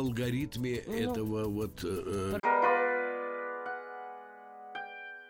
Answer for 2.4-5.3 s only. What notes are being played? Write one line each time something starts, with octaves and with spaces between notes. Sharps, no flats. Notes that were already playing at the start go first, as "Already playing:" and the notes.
G3 G#3 B3 A#4
F4 B4 D5
F#5
G5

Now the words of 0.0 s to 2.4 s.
алгоритме этого вот, э,